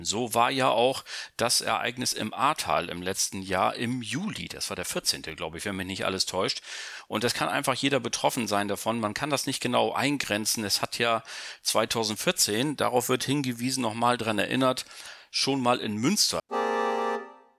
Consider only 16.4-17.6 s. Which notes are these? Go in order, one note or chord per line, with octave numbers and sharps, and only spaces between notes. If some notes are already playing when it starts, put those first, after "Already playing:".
A#3 C4 G4 G#4 D5 A5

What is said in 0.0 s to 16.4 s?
So war ja auch das Ereignis im Ahrtal im letzten Jahr im Juli. Das war der 14. glaube ich, wenn mich nicht alles täuscht. Und das kann einfach jeder betroffen sein davon. Man kann das nicht genau eingrenzen. Es hat ja 2014, darauf wird hingewiesen, nochmal dran erinnert, schon mal in Münster